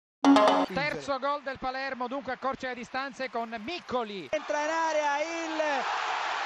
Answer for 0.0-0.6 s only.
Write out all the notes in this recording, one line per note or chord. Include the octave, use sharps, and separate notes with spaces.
F#3 C#4
G#3
F#3